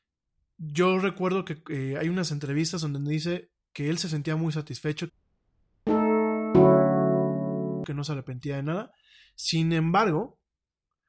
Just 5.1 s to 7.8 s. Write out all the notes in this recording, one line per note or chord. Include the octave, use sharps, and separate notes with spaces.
A3 D#4 A4
D3 F#3 C#4 E4 F#4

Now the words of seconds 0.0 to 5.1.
yo recuerdo que eh, hay unas entrevistas donde dice que él se sentía muy satisfecho,